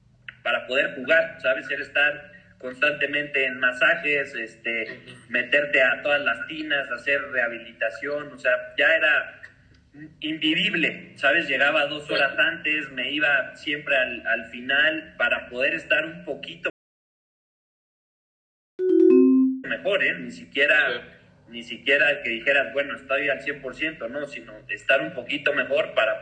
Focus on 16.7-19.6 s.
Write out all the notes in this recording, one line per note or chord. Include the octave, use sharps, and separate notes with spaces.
F#4
E4
F#4
C4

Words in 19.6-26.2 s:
mejor, ¿eh? Ni siquiera, ni siquiera que dijeras, bueno, estoy al 100%, no, sino estar un poquito mejor para